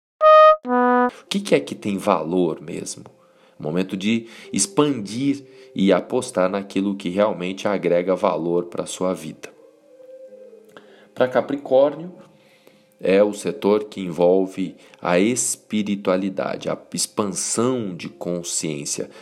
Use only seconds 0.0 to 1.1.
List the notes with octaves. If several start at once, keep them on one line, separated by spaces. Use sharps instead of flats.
D#5
B3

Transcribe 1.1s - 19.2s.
O que, que é que tem valor mesmo? Momento de expandir e apostar naquilo que realmente agrega valor para a sua vida. Para Capricórnio, é o setor que envolve a espiritualidade, a expansão de consciência.